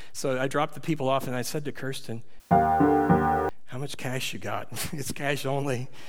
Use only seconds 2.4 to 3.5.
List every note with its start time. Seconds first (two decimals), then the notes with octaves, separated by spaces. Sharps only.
2.51 D#2 F5
2.80 D3
3.09 D#2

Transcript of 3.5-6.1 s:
how much cash you got? it's cash only.